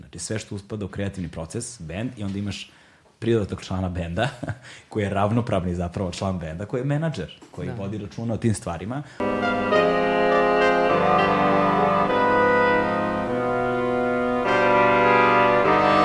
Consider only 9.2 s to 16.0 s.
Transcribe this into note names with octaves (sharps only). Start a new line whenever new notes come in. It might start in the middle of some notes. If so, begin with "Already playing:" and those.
Already playing: G#2 G3 B3
F5
F3 G#3 C4 D#5
D5
C5
G2 D3 F3 B3
G4
G4
G#4
G#2 F3 C4 D#4 B4
B2 B3 F4
B2 G3 B3 D4 F4 C5
G#4
G2 D3 G3 B3 D#4